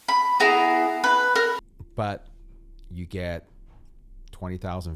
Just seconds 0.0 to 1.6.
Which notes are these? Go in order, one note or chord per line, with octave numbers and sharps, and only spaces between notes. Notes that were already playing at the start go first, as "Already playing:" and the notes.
B5
B3 E4 G#4 A#5
B4
A#4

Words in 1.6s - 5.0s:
but you get 20,000